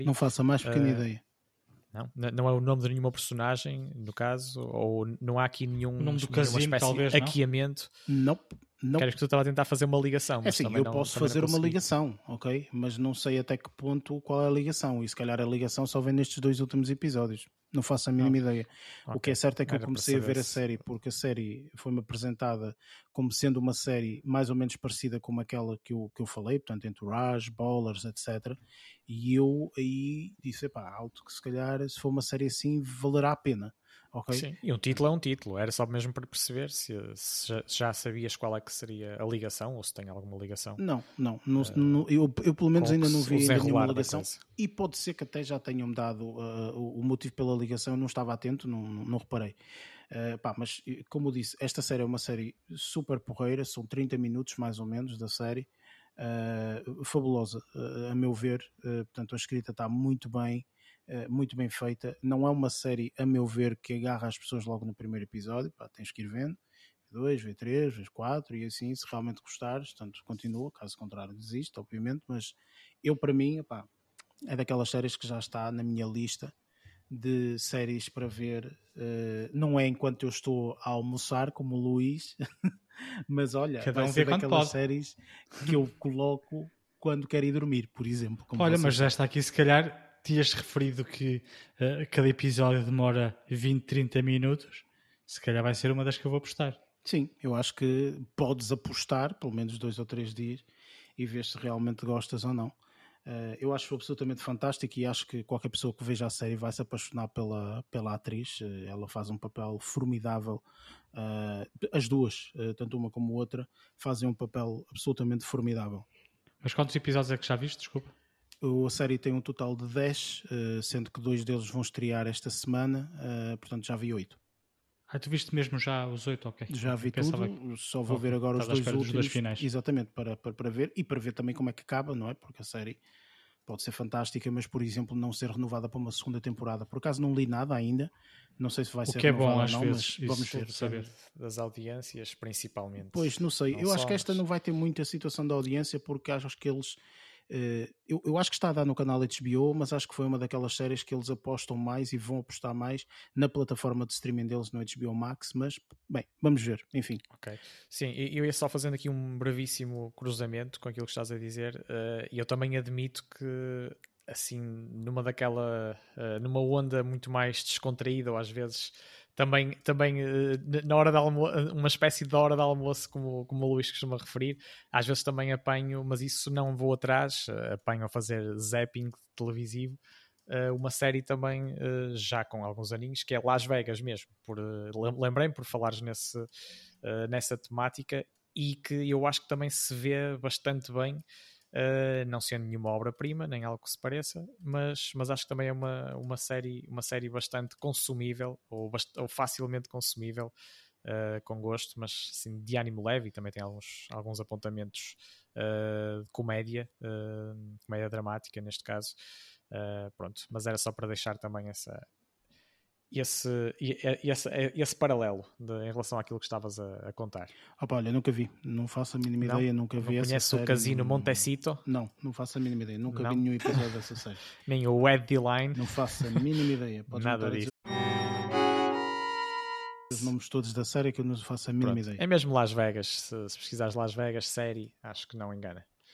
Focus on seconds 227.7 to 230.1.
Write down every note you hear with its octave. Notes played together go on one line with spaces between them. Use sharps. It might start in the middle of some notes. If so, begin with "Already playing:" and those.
G#2 B2 G3 G5 A#6
C#4 E4 F#4 G#4 F#5
A#4 B5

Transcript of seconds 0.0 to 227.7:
Não faço a mais pequena ideia. Não? não é o nome de nenhuma personagem, no caso, ou não há aqui nenhum o nome do casino, talvez, aqueamento. Não. Não. Queres que tu estava a tentar fazer uma ligação. É assim, eu não, posso fazer uma ligação, ok? Mas não sei até que ponto qual é a ligação. E se calhar a ligação só vem nestes dois últimos episódios. Não faço a mínima ideia. Okay. O que é certo é que Era eu comecei a ver a série porque a série foi-me apresentada como sendo uma série mais ou menos parecida com aquela que eu, que eu falei, portanto, Entourage, Ballers, etc. E eu aí disse, pá, alto que se calhar se for uma série assim valerá a pena. Okay? Sim, e um título é um título, era só mesmo para perceber se, se já, sabias qual é que seria a ligação ou se tem alguma ligação. Não, não, não, uh, não eu, eu pelo menos ainda não vi nenhuma ligação e pode ser que até já tenham-me dado uh, o, o, motivo pela ligação, não estava atento, não, não, não reparei. Uh, pá, mas como eu disse, esta série é uma série super porreira, são 30 minutos mais ou menos da série. Uh, fabulosa, uh, a meu ver. Uh, portanto, a escrita está muito bem, muito bem feita. Não é uma série, a meu ver, que agarra as pessoas logo no primeiro episódio. Pá, tens que ir vendo. V2, V3, V4 e assim, se realmente gostares, portanto, continua. Caso contrário, desiste, obviamente. Mas eu, para mim, pá, é daquelas séries que já está na minha lista de séries para ver. não é enquanto eu estou a almoçar, como o Luís. Mas olha, Cada vai um ser daquelas séries que eu coloco quando quero ir dormir, por exemplo. olha, mas já está aqui, se calhar tinhas referido que uh, cada episódio demora 20, 30 minutos. Se calhar vai ser uma das que eu vou apostar. Sim, eu acho que podes apostar pelo menos dois ou três dias e ver se realmente gostas ou não. Uh, eu acho absolutamente fantástico e acho que qualquer pessoa que veja a série vai se apaixonar pela, pela atriz. Uh, ela faz um papel formidável. Uh, as duas, tanto uma como outra, fazem um papel absolutamente formidável. Mas quantos episódios é que já viste? Desculpa. A série tem um total de 10, sendo que dois deles vão estrear esta semana, portanto já vi 8. Ah, tu viste mesmo já os oito, ok. Já vi tudo, que... só vou ver agora os dois últimos. Dois finais. Exatamente, para, para, para ver e para ver também como é que acaba, não é? Porque a série pode ser fantástica, mas por exemplo não ser renovada para uma segunda temporada. Por acaso não li nada ainda, não sei se vai o ser que é bom às não, vezes, vamos ver. Saber das audiências, principalmente. Pois, não sei. Não eu acho que esta não vai ter muita situação da audiência porque acho que eles eh, eu, eu, acho que está a dar no canal HBO, mas acho que foi uma daquelas séries que eles apostam mais e vão apostar mais na plataforma de streaming deles no HBO Max. Mas, bem, vamos ver, enfim. Ok. Sim, eu ia só fazendo aqui um brevíssimo cruzamento com aquilo que estás a dizer, eh, e eu também admito que assim, numa daquela, uh, numa onda muito mais descontraída, ou às vezes também, também uh, na hora de almoço, uma espécie de hora de almoço, como, como o Luís costuma referir, às vezes também apanho, mas isso não vou atrás, uh, apanho a fazer zapping televisivo, uma série também já com alguns aninhos, que é Las Vegas mesmo, por, lembrei por falares nesse, nessa temática, e que eu acho que também se vê bastante bem Uh, não sendo nenhuma obra-prima, nem algo que se pareça, mas, mas acho que também é uma, uma, série, uma série bastante consumível ou, bast ou facilmente consumível, uh, com gosto, mas assim, de ânimo leve e também tem alguns, alguns apontamentos uh, de comédia, comédia dramática neste caso. pronto, mas era só para deixar também essa, esse, esse, esse paralelo de, em relação àquilo que estavas a, a contar. Opa, olha, nunca vi, não faço a mínima não? ideia, nunca vi não Conhece o Casino Montecito? Não, não faço a mínima ideia, nunca não? vi nenhum episódio dessa série. Nem o Ed Line? Não faço a mínima ideia, podes Nada disso.